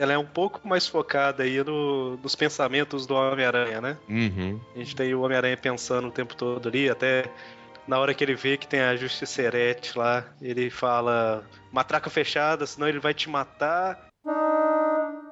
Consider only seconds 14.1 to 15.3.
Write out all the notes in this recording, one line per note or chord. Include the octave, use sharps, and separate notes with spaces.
D4 D#4